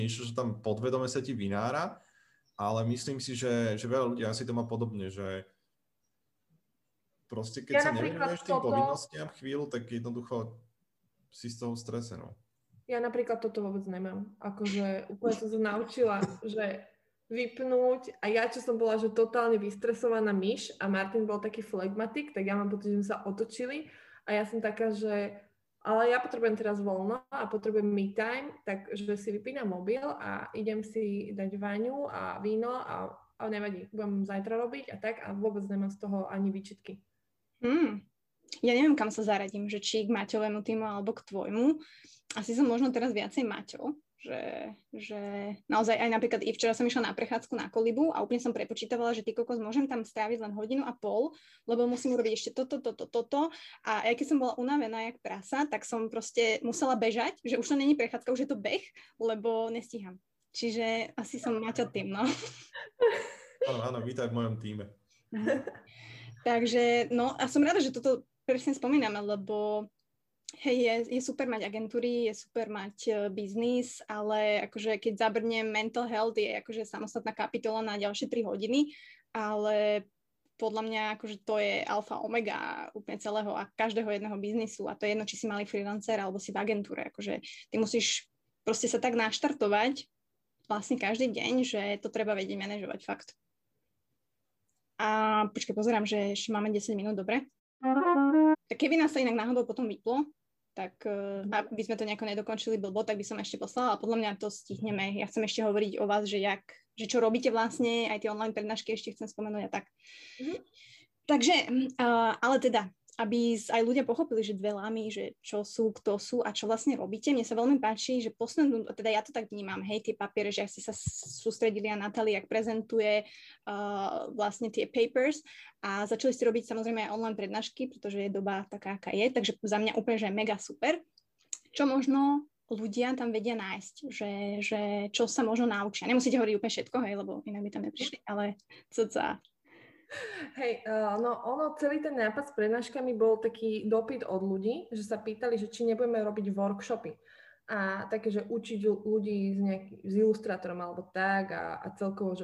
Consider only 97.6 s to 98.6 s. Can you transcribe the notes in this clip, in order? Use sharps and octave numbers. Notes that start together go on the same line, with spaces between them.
C4
C#4
F#4
F4
C#4
D#4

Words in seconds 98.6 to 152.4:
Tak keby nás sa inak náhodou potom vyplo, tak uh, aby sme to nejako nedokončili blbo, tak by som ešte poslala a podľa mňa to stihneme. Ja chcem ešte hovoriť o vás, že, jak, že čo robíte vlastne, aj tie online prednášky ešte chcem spomenúť a tak. Mm-hmm. Takže, ale teda, aby aj ľudia pochopili, že dve lámy, že čo sú, kto sú a čo vlastne robíte. Mne sa veľmi páči, že poslednú, teda ja to tak vnímam, hej, tie papiere, že ak ste sa sústredili na Natali, ak prezentuje uh, vlastne tie papers a začali ste robiť samozrejme aj online prednášky, pretože je doba taká, aká je, takže za mňa úplne, že mega super. Čo možno ľudia tam vedia nájsť, že, že čo sa možno naučia. Nemusíte hovoriť úplne všetko, hej, lebo inak by tam neprišli, ale co sa Hej, uh, no ono, celý ten nápad s prednáškami bol taký dopyt od ľudí, že sa pýtali, že či nebudeme robiť workshopy. A také, že učiť ľudí s, nejaký, s ilustrátorom alebo tak a, a celkovo, že